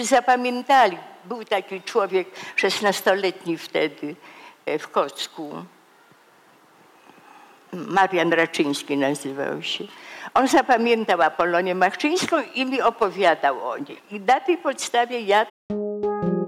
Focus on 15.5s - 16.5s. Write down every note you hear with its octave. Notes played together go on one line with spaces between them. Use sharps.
G#3
G#4
F3 G3